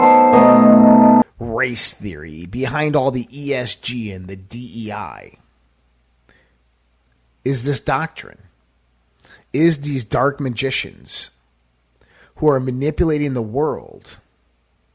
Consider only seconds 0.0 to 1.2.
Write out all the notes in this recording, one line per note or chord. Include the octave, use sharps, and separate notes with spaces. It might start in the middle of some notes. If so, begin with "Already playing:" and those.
Already playing: F#3 B3 D#4 A4 C5
B2 A3 D#4 D#5